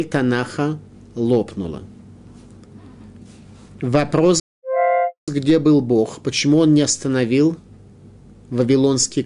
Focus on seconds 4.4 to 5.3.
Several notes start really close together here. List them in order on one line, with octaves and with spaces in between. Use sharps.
C5 E5 F5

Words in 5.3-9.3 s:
где был Бог, почему он не остановил вавилонские